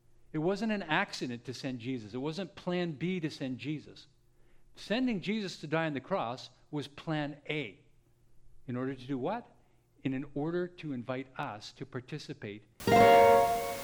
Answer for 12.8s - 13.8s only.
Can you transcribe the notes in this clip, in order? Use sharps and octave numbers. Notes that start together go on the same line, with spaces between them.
A#4 C5 C#5 F5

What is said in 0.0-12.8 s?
It wasn't an accident to send Jesus, it wasn't plan B to send Jesus. Sending Jesus to die on the cross was plan A. In order to do what? In order to invite us to participate